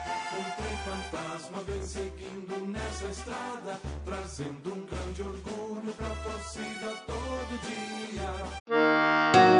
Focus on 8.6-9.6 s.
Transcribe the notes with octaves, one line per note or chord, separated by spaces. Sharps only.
D#3 A#3
F#3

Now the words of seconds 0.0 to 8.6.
Um trem fantasma vem seguindo nessa estrada, trazendo um grande orgulho pra torcida todo dia.